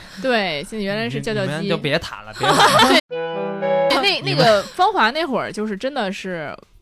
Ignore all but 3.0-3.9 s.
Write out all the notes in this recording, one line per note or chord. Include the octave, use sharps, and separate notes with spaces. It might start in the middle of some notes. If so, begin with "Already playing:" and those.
E3 B4
G3
E3 C#5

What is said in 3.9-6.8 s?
对，那那个芳华那会儿就是真的是。